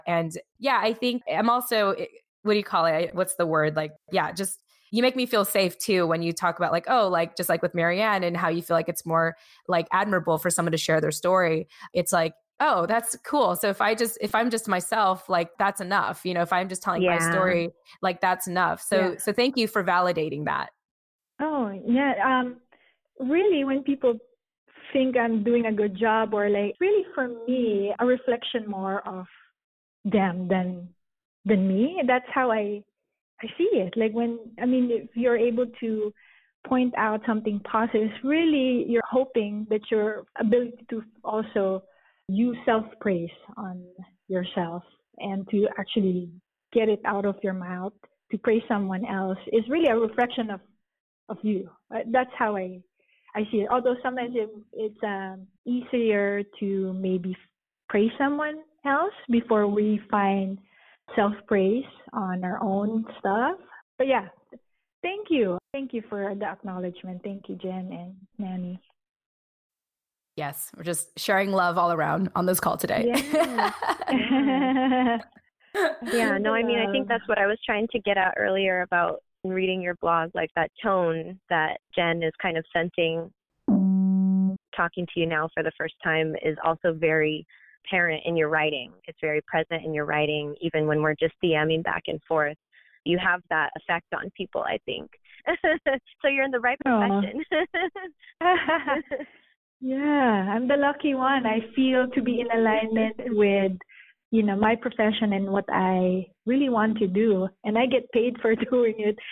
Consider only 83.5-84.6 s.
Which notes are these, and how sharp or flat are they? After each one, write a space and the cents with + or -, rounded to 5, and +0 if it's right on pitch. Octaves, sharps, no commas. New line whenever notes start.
F#3 +45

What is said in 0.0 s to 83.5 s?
And yeah, I think I'm also, eh, what do you call it? What's the word? Like, yeah, just you make me feel safe too when you talk about like, oh, like just like with Marianne and how you feel like it's more like admirable for someone to share their story. It's like, oh, that's cool. So if I just if I'm just myself, like that's enough. You know, if I'm just telling yeah. my story, like that's enough. So yeah. so thank you for validating that. Oh, yeah. Um really when people think I'm doing a good job or like really for me a reflection more of them than than me. That's how I I see it. Like when, I mean, if you're able to point out something positive, really you're hoping that your ability to also use self praise on yourself and to actually get it out of your mouth to praise someone else is really a reflection of, of you. Uh, that's how I, I see it. Although sometimes it, it's um, easier to maybe praise someone else before we find self praise on our own mm-hmm. stuff. But yeah, thank you. Thank you for the acknowledgement. Thank you, Jen and Nani. Yes, we're just sharing love all around on this call today. Yeah. yeah, no, I mean, I think that's what I was trying to get at earlier about reading your blog, like that tone that Jen is kind of sensing